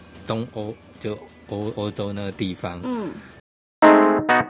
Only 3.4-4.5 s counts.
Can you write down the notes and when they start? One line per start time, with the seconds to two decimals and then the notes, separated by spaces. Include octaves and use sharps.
3.82 G#3 A3 C4 D#4
4.29 B3 D#4 F#4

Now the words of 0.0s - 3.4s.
东欧，就欧欧洲那个地方，嗯，